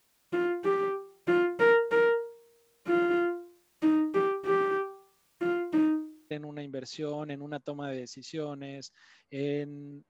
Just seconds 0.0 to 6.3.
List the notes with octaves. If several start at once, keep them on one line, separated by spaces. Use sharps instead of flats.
F4
G4
F4
A#4
A#4
F4
D#4
G4
G4
F4
D#4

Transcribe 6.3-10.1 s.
en una inversión, en una toma de decisiones, en